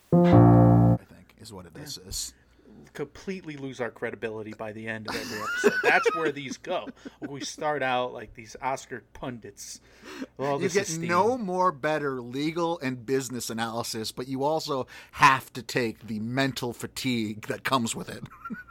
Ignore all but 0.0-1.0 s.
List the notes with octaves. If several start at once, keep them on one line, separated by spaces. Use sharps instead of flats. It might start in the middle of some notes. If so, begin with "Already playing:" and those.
F3
A#1